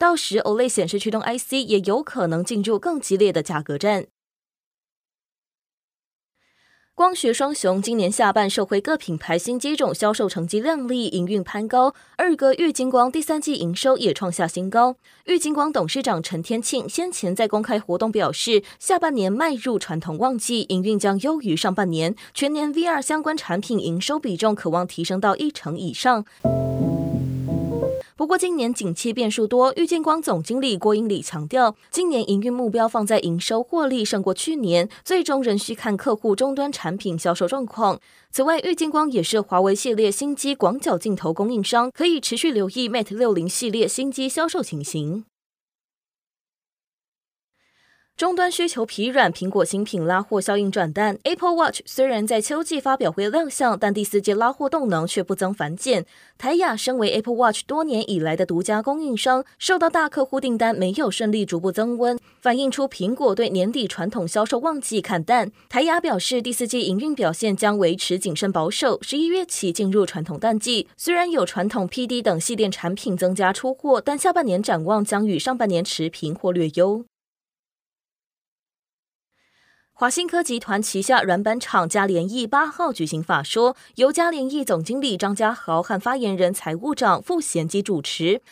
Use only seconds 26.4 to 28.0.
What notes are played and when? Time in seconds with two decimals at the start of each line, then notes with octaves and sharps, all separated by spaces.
26.44 F1 E5
26.79 F2 C#3 E3
27.13 F1
27.48 F2 C#3 E3
27.71 A#4
27.82 C5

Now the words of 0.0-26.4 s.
到时 OLED 显示驱动 IC 也有可能进入更激烈的价格战。光学双雄今年下半受惠各品牌新机种销售成绩亮丽，营运攀高。二哥玉晶光第三季营收也创下新高。玉晶光董事长陈天庆先前在公开活动表示，下半年迈入传统旺季，营运将优于上半年，全年 VR 相关产品营收比重可望提升到一成以上。